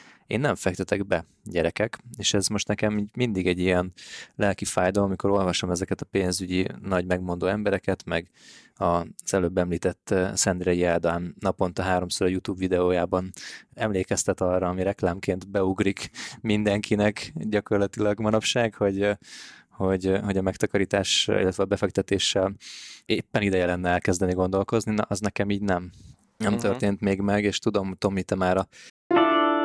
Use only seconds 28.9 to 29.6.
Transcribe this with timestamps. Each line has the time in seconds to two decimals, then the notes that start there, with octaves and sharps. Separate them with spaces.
29.11 F4
29.16 D4 E4 A4 D5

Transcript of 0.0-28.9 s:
Én nem fektetek be, gyerekek, és ez most nekem mindig egy ilyen lelki fájdalom, amikor olvasom ezeket a pénzügyi nagy megmondó embereket, meg az előbb említett eh, Szendrei Ádám naponta háromszor a YouTube videójában emlékeztet arra, ami reklámként beugrik mindenkinek gyakorlatilag manapság, hogy eh, hogy, eh, hogy a megtakarítás, illetve a befektetéssel éppen ideje lenne elkezdeni gondolkozni, na az nekem így nem. Nem uh-huh. történt még meg, és tudom, Tomi, te már